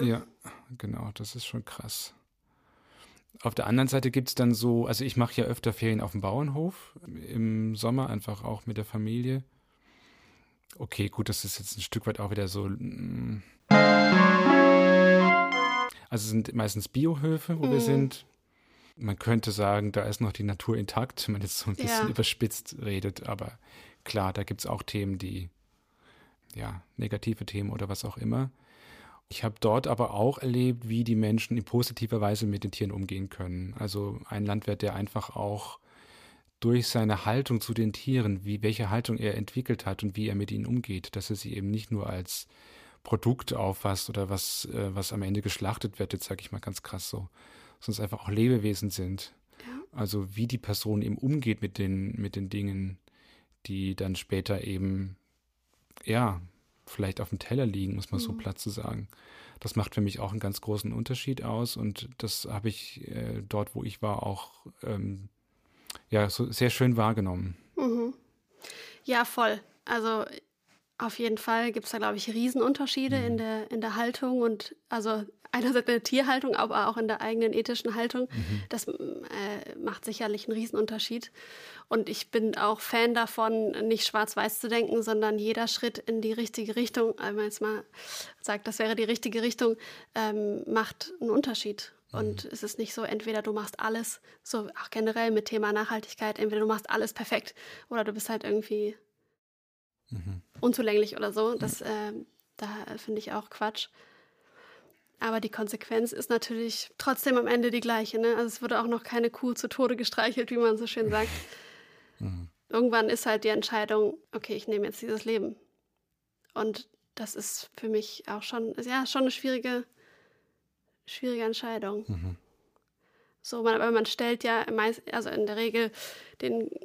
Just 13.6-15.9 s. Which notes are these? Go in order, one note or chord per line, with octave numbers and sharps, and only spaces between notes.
D3 G#3 C5 D#5 F5 C7
F#3 D4 C#5 C6
C#4 E4 C#5
F5 C6
B3 C6